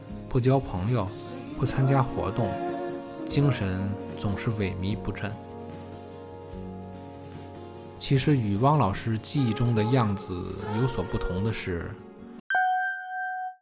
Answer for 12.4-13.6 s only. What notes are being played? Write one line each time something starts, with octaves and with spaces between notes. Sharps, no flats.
F#5 G6